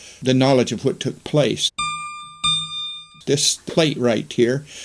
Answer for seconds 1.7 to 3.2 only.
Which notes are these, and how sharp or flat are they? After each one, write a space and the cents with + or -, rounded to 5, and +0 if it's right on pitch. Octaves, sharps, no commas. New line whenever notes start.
D6 +35
D6 +45